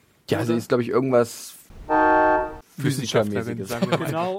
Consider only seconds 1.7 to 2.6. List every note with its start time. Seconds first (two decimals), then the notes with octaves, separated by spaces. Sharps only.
1.90 D#4 F#4 A#4 D#5 G5 A5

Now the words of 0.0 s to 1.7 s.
Ja, sie Oder? ist, glaube ich, irgendwas